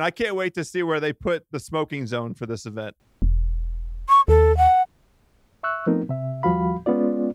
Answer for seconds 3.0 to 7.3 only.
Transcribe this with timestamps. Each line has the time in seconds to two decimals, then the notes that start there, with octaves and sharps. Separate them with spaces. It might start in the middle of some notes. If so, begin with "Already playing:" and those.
3.22 E1
4.09 C#6
4.28 D#2 A4
4.57 F#5
5.63 E5 C#6 E6 F#6
5.86 F3 A3 B3 C4 D#4 A#4
6.09 C3 E5
6.43 D#2 F3 G3 F#4 F5 B5
6.86 G#3 B3 C#4 F4 D5